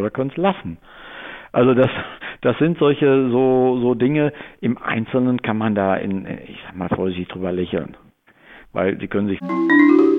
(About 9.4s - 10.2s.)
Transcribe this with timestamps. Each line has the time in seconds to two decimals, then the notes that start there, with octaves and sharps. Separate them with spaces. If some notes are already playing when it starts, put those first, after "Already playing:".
Already playing: F#3 C4
9.49 E4
9.70 D4
9.79 E4
9.89 F#4
9.99 G4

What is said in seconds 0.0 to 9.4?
oder können es lassen. Also das, das sind solche so, so Dinge. Im Einzelnen kann man da in, ich sag mal vorsichtig drüber lächeln. Weil Sie können sich